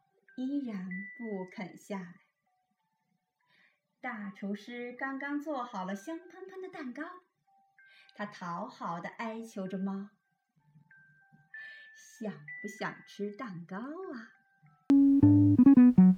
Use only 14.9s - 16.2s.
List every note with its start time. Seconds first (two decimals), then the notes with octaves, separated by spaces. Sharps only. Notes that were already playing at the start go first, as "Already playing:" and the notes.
Already playing: C#4
15.23 G#2 D4
15.58 B3
15.66 C#4
15.77 B3
15.98 F#3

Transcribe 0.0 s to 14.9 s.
依然不肯下来。大厨师刚刚做好了香喷喷的蛋糕，他讨好的哀求着猫：“想不想吃蛋糕啊？